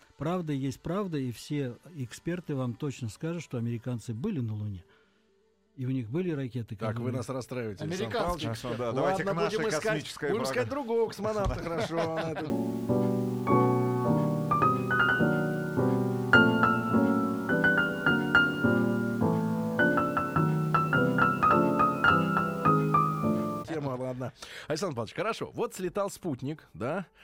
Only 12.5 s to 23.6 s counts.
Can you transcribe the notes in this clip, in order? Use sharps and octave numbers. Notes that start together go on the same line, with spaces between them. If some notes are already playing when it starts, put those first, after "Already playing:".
Already playing: A#2 F#3 A3 C#4
B2 G3 B3 D4
B2 F#3 A3 C#4 C#6
D#3 G3 A#3 D4
D6
B2 G3 C4 D#6
F#6
F6
F#6
D#3 F#3 A#3 D4
B2 G3 C4
A#2 F3 A3 C4 F6
E6
A2 F#3 A#3 C#4
E3 G3 B3 D4 F#6
F#6
F6
D3 F#3 A#3 F6
F6
A#2 G3 C4
A2 E3 A3
C#3 F3 A#3 D4 F#6
E6
E6
D#3 F#3 A3 E6
E6
C3 E3 G3 B3 F6
F6
E6
D#6
C#3 F3 A3 D4 E6
D#6
F6
E3 G3 C4 E6
E6
D#3 G#3 C4 D#6
D6
A2 F3 A3 D4